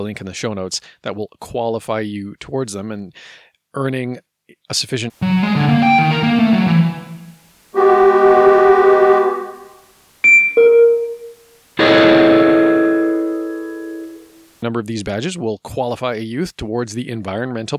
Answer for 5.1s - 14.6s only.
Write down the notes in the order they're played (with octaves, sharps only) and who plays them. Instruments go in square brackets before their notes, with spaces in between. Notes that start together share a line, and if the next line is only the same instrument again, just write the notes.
[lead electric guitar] F#3
G#3
D3
A#3
G5
D#3
A#4
A#3
A3
F#3
E3
[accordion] G#3 B3 F#4 G4
[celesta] D7
A#4
[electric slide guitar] E4 G#4 A4 B4 C#5 D#5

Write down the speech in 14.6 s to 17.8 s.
number of these badges will qualify a youth towards the Environmental